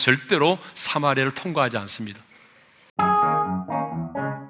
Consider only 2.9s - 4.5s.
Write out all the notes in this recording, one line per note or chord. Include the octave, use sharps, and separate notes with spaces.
F#2 G#4
D#3 A#3 C#4
F#2
D#3 A#3 C#4
E2
C#3 G#3 C#4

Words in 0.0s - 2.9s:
절대로 사마리아를 통과하지 않습니다.